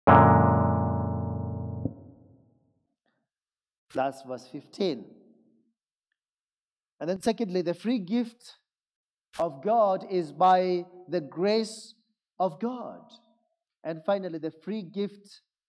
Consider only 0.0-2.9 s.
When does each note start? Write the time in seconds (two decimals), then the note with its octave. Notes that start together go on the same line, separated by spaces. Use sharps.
0.07 F#2 A#2 D3 G#3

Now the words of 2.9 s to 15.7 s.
That's verse 15. And then, secondly, the free gift of God is by the grace of God. And finally, the free gift